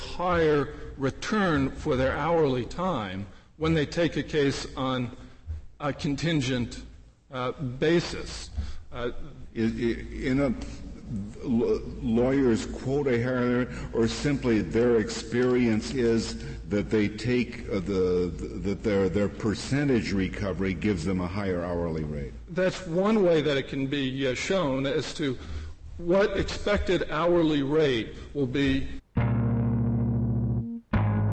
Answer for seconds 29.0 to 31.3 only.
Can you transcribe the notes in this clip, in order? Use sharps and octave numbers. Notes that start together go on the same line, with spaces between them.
C2 A#2 A#3
A1 G#2 G#3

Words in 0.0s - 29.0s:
higher return for their hourly time when they take a case on a contingent uh, basis. Uh, in a lawyers quote a higher, or simply their experience is that they take uh, the, the, that their their percentage recovery gives them a higher hourly rate. That's one way that it can be uh, shown as to what expected hourly rate will be